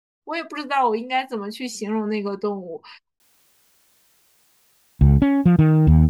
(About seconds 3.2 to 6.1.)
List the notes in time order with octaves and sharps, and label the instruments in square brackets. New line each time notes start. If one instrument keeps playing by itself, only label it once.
[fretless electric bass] C#2
C#4
F3
D#3
D#2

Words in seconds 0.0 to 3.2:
我也不知道我应该怎么去形容那个动物，